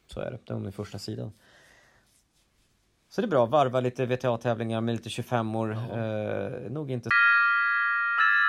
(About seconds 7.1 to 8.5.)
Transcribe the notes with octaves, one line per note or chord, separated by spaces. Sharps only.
D6 F6 G#6 A#6 B6 D#7
D6 E6 G#6 A6 E7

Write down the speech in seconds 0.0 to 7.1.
så är det. Det är i första sidan. Så det är bra, varva lite VTA-tävlingar med lite 25-or. Ja. Eh, nog inte